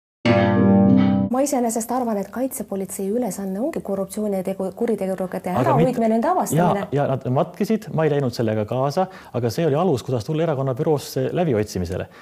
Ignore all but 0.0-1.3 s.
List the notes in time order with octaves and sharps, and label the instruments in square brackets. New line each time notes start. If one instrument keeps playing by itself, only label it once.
[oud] G2 [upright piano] A#2
[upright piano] G3 A#3
C3